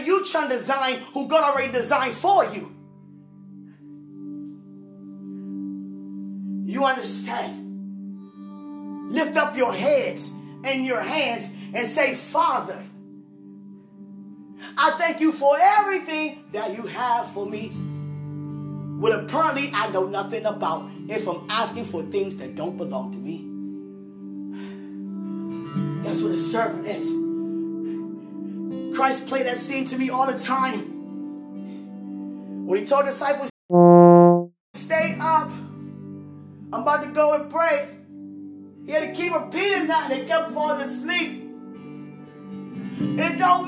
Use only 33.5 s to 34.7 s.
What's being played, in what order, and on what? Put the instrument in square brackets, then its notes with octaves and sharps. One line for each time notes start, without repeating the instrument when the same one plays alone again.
[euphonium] F3